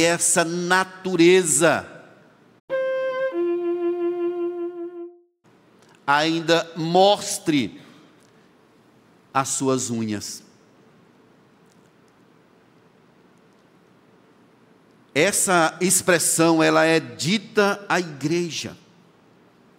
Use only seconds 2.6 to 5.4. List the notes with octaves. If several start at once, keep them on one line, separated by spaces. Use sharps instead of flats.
C5
F4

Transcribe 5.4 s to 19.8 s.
ainda mostre as suas unhas. Essa expressão ela é dita à igreja,